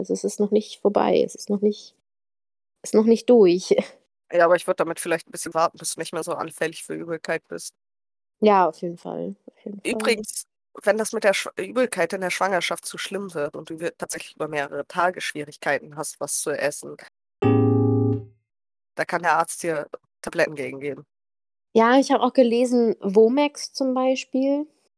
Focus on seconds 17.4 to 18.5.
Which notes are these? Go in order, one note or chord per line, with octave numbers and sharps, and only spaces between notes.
A2 B3 C#4 G4 G#4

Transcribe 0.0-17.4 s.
Also es ist noch nicht vorbei. Es ist noch nicht, ist noch nicht durch. Ja, aber ich würde damit vielleicht ein bisschen warten, bis du nicht mehr so anfällig für Übelkeit bist. Ja, auf jeden Fall. Auf jeden Fall. Übrigens, wenn das mit der Sch Übelkeit in der Schwangerschaft zu schlimm wird und du tatsächlich über mehrere Tage Schwierigkeiten hast, was zu essen,